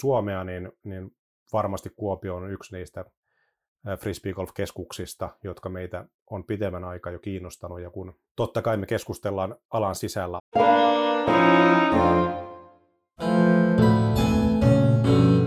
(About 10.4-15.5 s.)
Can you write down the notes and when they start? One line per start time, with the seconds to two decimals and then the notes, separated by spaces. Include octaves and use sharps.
10.55 A#3 D4 B4 F5
11.27 F3 C#4 D#4 E4
11.92 F2 D4 F4 C5
13.21 E3 F3 A3
13.78 D2 A2 A3 B5
14.16 E1 D2 E3 C4 G#5 A5
14.62 G2 A#2 C#3 C#4
15.04 G2 B2 D3 F3 C#4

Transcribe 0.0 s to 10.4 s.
Suomea, niin, niin varmasti Kuopio on yksi niistä frisbee golf-keskuksista, jotka meitä on pitemmän aikaa jo kiinnostanut. Ja kun totta kai me keskustellaan alan sisällä